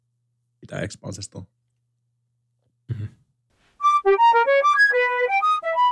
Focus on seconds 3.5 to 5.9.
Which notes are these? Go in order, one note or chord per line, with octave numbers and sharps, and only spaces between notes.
D6
G4
A#5
A#4
C#5
D6
G#6
B4
G5
D#6
E5
B5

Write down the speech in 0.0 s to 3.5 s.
mitä Expansesta on. Mm-hmm.